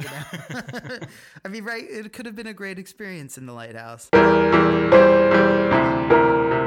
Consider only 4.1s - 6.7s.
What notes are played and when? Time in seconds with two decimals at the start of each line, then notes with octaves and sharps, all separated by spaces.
4.13 E2 E3 G3 A#4
4.52 E2 E3 G3
4.92 E2 E3 G3 C5
5.31 E2 E3 G3
5.71 D2 C3 E3
6.10 D2 C3 E3 A#4
6.51 C3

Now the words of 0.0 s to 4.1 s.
You know? I mean, right? It could have been a great experience in the lighthouse.